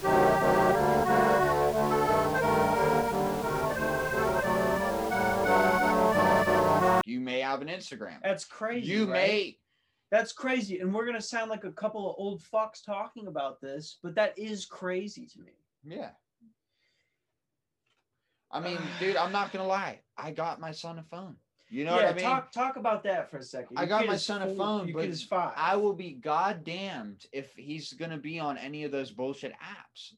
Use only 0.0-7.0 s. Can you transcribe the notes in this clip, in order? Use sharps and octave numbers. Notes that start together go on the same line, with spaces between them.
D2 C3 D#3 F#3 G4
D2 C3 D#3 F#3
D2 D3 G3 A#3
D2 D3 G3 A#3 F#4
D2 D3 A3
D2 D3 A3
A4
G2 D#3 A3
C5
G2 D#3 A3 A#4
D#2 D3 G3 A#3
D#2 D3 G3 A#3
D2 C3 D#3 A3 A#4
D5
D2 C3 D#3 A3 C5
D2 C3 F#3 A3
A4
A#4
C5
D2 C3 F#3 A3 D5
A2 G3 A#3
A2 G3 A#3 F#5
G2 F#3 A3 F#5
G2 F#3 A3
G2 D#3 F#3 A3 D5
G2 D#3 F#3 A3
A2 F#3 A#3 F#4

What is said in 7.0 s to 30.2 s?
You may have an Instagram. That's crazy. You right? may That's crazy, and we're gonna sound like a couple of old fucks talking about this, but that is crazy to me. Yeah. I mean, dude, I'm not gonna lie. I got my son a phone. You know yeah, what I mean? talk talk about that for a second. I got my son a phone, but. I will be goddamned if he's gonna be on any of those bullshit apps.